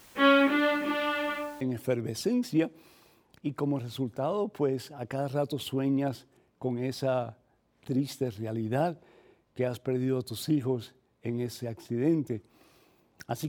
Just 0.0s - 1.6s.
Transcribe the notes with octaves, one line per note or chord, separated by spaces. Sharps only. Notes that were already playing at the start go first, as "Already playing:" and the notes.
C#4
D4
D4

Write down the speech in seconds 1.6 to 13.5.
en efervescencia y como resultado pues a cada rato sueñas con esa triste realidad que has perdido a tus hijos en ese accidente. Así